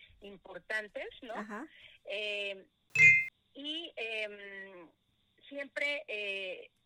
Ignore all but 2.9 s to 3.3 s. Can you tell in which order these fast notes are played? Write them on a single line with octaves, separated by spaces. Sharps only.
E7 C7 D#7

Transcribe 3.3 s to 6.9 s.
y em, siempre eh,